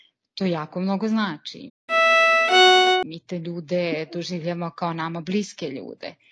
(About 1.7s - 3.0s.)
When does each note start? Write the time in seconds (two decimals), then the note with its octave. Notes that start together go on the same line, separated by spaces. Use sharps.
1.90 E5
2.50 F#4 F#5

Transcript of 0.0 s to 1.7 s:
to jako mnogo znači.